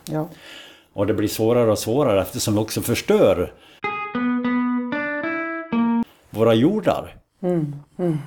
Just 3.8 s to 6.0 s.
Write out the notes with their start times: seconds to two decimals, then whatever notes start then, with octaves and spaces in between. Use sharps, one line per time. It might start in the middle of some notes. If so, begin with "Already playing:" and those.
3.84 G#4
4.15 B3
4.44 B3
4.92 D4
5.23 E4
5.73 A#3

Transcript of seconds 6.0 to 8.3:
våra jordar.